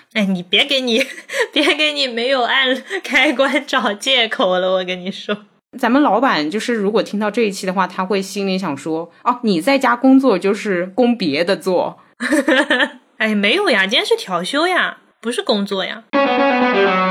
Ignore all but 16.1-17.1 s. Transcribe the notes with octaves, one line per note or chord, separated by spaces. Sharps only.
C#4
B3
C#4
B3
B3
G3
F#3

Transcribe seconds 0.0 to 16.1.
哎，你别给你，别给你没有按开关找借口了。我跟你说，咱们老板就是如果听到这一期的话，他会心里想说：哦，你在家工作就是供别的做。哎，没有呀，今天是调休呀，不是工作呀。